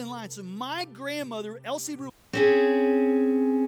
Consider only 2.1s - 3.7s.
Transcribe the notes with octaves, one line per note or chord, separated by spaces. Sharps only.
C4 C#4 G#4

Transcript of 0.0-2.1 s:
in line. So my grandmother, Elsie Brew,